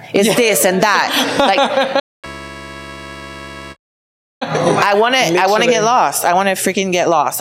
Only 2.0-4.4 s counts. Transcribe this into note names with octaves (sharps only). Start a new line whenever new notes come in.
C#2 E4 C#5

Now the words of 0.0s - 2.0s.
It's Yeah. this and that. Like,